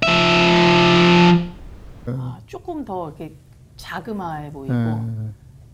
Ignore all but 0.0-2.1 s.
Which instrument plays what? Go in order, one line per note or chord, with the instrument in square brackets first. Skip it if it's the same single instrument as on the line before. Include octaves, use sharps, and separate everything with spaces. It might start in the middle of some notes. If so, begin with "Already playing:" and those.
[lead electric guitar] F3 E5